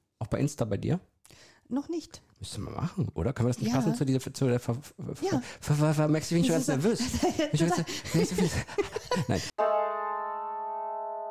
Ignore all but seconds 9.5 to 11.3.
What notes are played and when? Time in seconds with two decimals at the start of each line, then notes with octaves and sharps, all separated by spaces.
9.58 G#3 A3 A4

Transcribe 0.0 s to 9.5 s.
Auch bei Insta bei dir? noch nicht. Müsste man machen, oder? Können wir das nicht Ja. passen zu dieser, zu der Ver, Ja. Ver, Ver, Ver, du, ich bin schon ganz Das nervös. Nein.